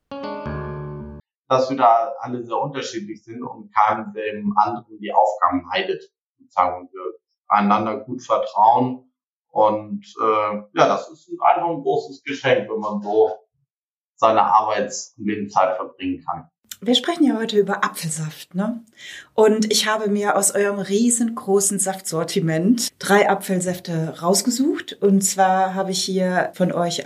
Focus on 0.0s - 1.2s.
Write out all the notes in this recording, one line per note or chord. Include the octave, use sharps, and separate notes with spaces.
C#4
G#3 D4
D2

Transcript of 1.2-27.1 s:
dass wir da alle sehr unterschiedlich sind und keinem dem anderen die Aufgaben neidet. Sozusagen und wir einander gut vertrauen. Und äh, ja, das ist einfach ein großes Geschenk, wenn man so seine Arbeits- und Lebenszeit verbringen kann. Wir sprechen ja heute über Apfelsaft, ne? Und ich habe mir aus eurem riesengroßen Saftsortiment drei Apfelsäfte rausgesucht. Und zwar habe ich hier von euch